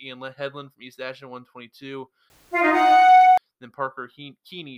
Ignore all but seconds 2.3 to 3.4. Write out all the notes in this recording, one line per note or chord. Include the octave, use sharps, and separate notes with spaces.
F4
D#4
F#5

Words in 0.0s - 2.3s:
Ian Headland from East Atchison 122.